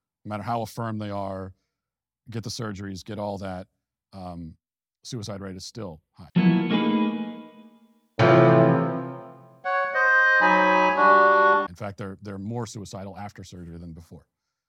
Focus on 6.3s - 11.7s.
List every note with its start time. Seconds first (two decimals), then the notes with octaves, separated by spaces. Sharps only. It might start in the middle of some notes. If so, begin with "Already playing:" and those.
6.36 F3 F#3 A#3 B3 E4
6.70 A3 A#3 D#4 F#4 G#4 B4
8.19 A2 C3 E3 F3
9.65 C#5 F#5
9.94 C5 D#5
10.41 F#3 D#4 G#5 B5
10.96 G3 D4 F#4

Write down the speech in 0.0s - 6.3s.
no matter how affirmed they are, get the surgeries, get all that, um, suicide rate is still high.